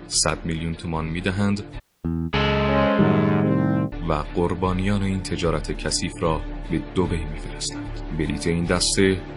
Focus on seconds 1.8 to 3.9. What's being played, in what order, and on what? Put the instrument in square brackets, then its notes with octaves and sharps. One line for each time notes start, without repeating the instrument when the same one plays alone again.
[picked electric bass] E2
[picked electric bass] C#2 [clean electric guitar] G#3 G#4 A4
[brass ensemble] C#4 C5 D#5
[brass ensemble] F#2 [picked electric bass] A2 D#3 G3
[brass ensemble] C2 C4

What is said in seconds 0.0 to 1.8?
صد میلیون تومان می‌دهند